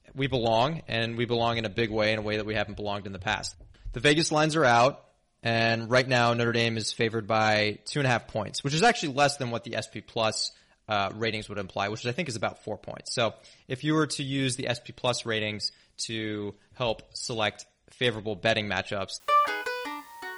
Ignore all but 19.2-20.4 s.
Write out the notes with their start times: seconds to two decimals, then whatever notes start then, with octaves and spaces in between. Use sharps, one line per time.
19.28 D5
19.47 D#4 G#4 B4
19.66 B4
19.85 D4 A#5
20.22 F#4